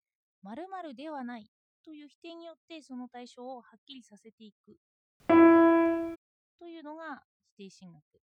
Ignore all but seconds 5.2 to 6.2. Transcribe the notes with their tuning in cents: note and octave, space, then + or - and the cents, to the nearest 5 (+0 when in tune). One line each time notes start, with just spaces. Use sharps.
E4 +15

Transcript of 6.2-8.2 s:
というのが否定神学